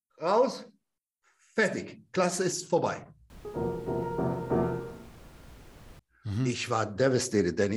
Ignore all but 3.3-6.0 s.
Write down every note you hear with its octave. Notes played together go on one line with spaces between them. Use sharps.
G#4
E1 E2 C3 F3 A#3 A#4
E1 E2 C3 F3 A#3 A#4
A#4
E1 E2 C3 F3 A#3
E1 E2 C3 F3 A#3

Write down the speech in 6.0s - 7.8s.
Mhm. Ich war devastated, Danny.